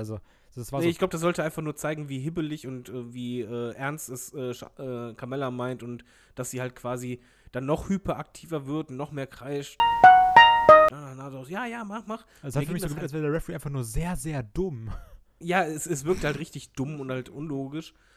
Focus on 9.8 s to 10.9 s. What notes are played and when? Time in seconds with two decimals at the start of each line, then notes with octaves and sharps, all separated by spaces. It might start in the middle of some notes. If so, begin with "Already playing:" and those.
Already playing: A#5
10.04 F#5
10.37 A#5
10.69 D#5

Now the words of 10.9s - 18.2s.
Na, na, na, so, ja, ja, mach, mach. es hat Mir für mich so das gewirkt, halt- als wäre der Referee einfach nur sehr, sehr dumm. Ja, es, es wirkt halt richtig dumm und halt unlogisch.